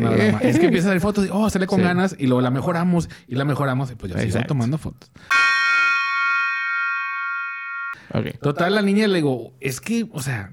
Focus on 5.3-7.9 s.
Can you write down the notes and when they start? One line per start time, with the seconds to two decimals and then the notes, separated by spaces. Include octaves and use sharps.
5.31 C#6 F6 G6 A#6 C#7 D#7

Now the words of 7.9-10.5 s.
Ok. Total, la niña le digo, es que, o sea,